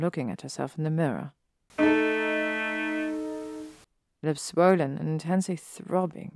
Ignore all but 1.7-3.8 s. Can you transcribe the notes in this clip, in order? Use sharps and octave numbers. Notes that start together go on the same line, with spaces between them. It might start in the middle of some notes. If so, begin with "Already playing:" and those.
A3 D#4 A4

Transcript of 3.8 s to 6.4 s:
lips swollen and intensely throbbing